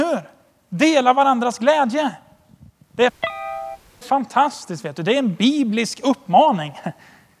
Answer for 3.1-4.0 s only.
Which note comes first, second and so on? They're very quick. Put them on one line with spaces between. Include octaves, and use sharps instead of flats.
E5 D#6 G5